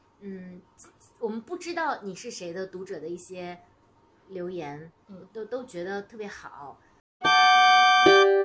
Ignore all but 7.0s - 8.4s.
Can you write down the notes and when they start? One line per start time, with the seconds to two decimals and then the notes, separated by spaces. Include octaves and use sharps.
7.25 F#5 A5 D6 G6
8.06 G4 D5